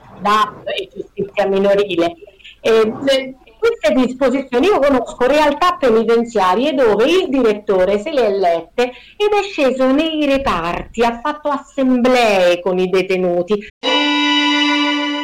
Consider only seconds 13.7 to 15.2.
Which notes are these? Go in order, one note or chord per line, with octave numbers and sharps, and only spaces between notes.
D4 B5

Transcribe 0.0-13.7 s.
DAP e giustizia minorile. Eh, queste disposizioni. Io conosco realtà penitenziarie dove il direttore se le è lette ed è sceso nei reparti, ha fatto assemblee con i detenuti,